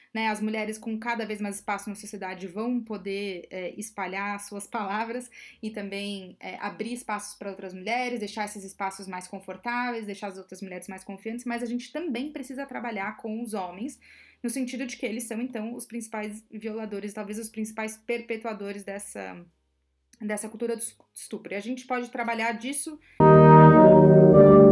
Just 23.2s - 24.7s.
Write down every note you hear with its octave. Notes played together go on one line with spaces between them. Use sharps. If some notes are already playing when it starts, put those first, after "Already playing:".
Already playing: D#2 D#3 G3 D#4
D#2 D#3 F#3
D2 D3 G3 D5